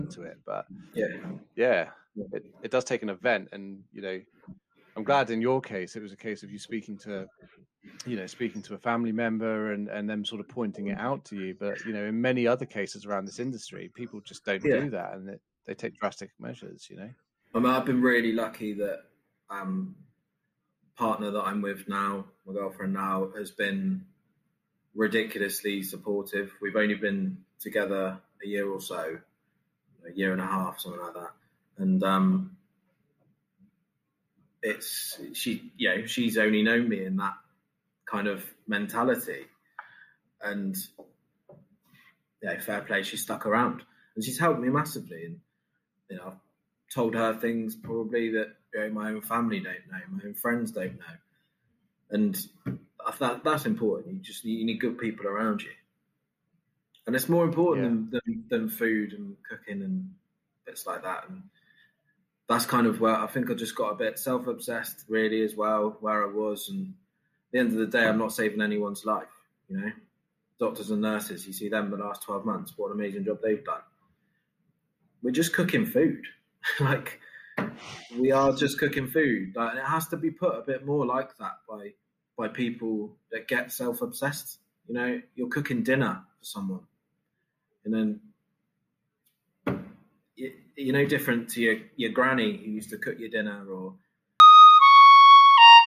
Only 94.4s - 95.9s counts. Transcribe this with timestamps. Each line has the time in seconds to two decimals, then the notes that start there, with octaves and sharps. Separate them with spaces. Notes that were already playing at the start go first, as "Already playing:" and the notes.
Already playing: D#6
94.80 C#6
95.57 A#5